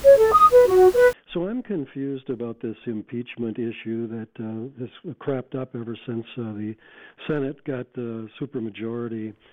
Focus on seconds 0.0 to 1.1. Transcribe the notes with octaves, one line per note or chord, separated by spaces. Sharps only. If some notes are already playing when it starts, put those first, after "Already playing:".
C#5
A4
D#6
B4
F#4
B4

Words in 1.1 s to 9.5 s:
So I'm confused about this impeachment issue that uh, has cropped up ever since uh, the Senate got the supermajority